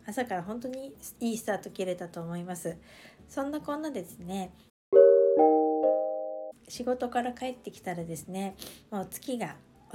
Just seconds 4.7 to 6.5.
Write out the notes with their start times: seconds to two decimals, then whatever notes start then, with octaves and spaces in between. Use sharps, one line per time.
4.93 G4 A#4 C#5
5.37 D#4 A#4 D#5 G5
5.83 C5 D#5 G5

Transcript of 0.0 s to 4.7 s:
朝から本当にいいスタート切れたと思います。そんなこんなですね